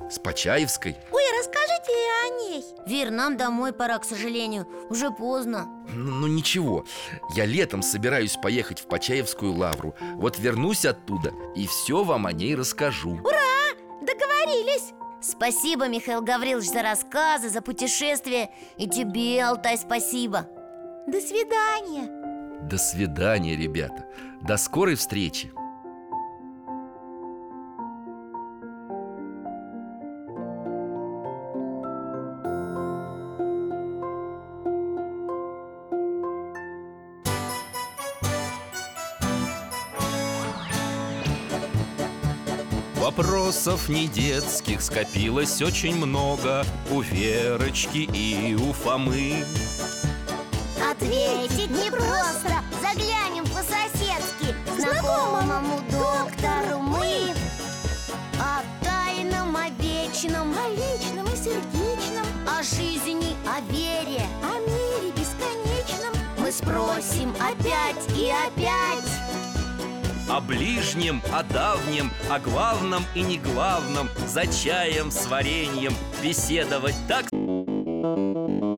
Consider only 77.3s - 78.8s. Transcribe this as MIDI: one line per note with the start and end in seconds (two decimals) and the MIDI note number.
77.32 77.47 32
77.47 77.60 42
77.67 77.80 32
77.86 78.03 40
78.03 78.11 52
78.16 78.34 43
78.35 78.46 52
78.47 78.58 31
78.61 78.74 44